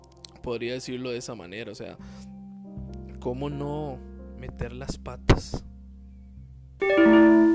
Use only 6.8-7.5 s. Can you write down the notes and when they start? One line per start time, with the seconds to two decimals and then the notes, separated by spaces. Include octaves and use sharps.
6.82 G4
6.90 D5
6.98 E4
7.05 A3
7.13 E4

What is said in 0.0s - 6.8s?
Podría decirlo de esa manera, o sea, ¿cómo no meter las patas?